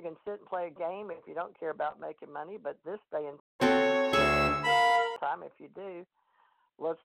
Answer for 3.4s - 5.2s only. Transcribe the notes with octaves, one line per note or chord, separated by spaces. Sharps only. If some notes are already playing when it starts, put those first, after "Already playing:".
C4 F#4 A4 C#5
D2 G#4 C#6 E6
A#4 F5 B5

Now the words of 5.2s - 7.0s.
time, if you do, let's